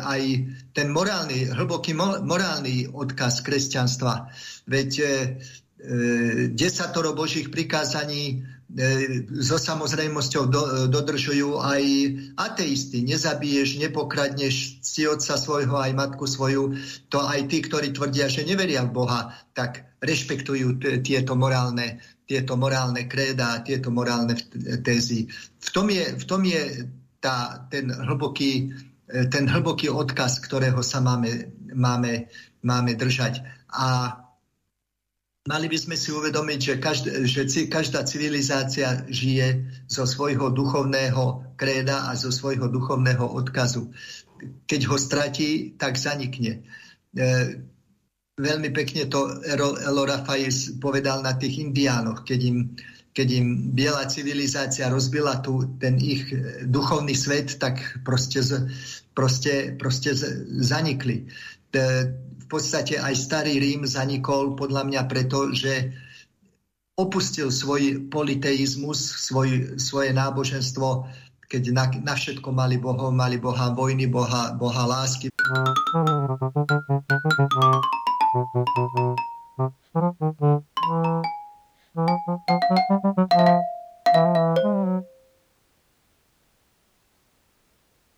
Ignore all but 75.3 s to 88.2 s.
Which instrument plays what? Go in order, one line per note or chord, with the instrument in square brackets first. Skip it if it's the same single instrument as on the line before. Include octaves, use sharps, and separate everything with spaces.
[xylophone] F#6
[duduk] C3 [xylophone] F6
[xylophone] F6
E6
D#6
E6
[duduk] E3
D#3
[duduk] D3 [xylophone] E6
[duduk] C#3
C3
C3
D3
[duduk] D3 [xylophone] F6
[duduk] C#3
[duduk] C#3 [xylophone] F#6
[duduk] D#3
[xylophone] F6
[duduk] C#3
[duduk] C3 [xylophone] D#6
[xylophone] D6
C#6
C6
A#5
B5
A5
[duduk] B2
B2
[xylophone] B5
[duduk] B2 [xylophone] A#5
[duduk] B2
[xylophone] A#5
A#5
[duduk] C3
E3
F3
D#3
D3
[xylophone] C6
[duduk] E3 [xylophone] B5
[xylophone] A#5
G#5
[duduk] E3
[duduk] F3 [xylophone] G#5
[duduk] F3
[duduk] F3 [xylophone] F#5
[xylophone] F5
[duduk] F#3
[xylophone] F#5
[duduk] G3
G3
F#3
[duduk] F3 [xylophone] F5
[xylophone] E5
F5
F5
[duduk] E3 [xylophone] E5
[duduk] F3
[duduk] E3 [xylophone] E5
[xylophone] C5
[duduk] G#3
G3
F#3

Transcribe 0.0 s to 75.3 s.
aj ten morálny, hlboký morálny odkaz kresťanstva. Veď e, desatoro Božích prikázaní so samozrejmosťou do, dodržujú aj ateisti. Nezabiješ, nepokradneš cti otca svojho aj matku svoju. To aj tí, ktorí tvrdia, že neveria v Boha, tak rešpektujú tieto morálne, tieto morálne kréda, tieto morálne tézy. V tom je, v tom je tá, ten, hlboký, e, ten hlboký odkaz, ktorého sa máme, máme, máme držať. A Mali by sme si uvedomiť, že, každá, že každá civilizácia žije zo svojho duchovného kréda a zo svojho duchovného odkazu. Keď ho stratí, tak zanikne. E, veľmi pekne to Elora Faiz povedal na tých indiánoch, keď im, keď im biela civilizácia rozbila tu ten ich duchovný svet, tak proste, proste, proste zanikli. E, podstate aj starý Rím zanikol podľa mňa preto, že opustil svoj politeizmus, svoj, svoje náboženstvo, keď na, na všetko mali bohov, mali boha vojny, boha, boha lásky,